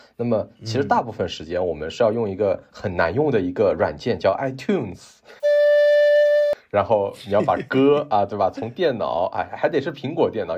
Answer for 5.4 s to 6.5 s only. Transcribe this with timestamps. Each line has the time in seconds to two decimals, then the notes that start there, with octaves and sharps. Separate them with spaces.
5.43 D5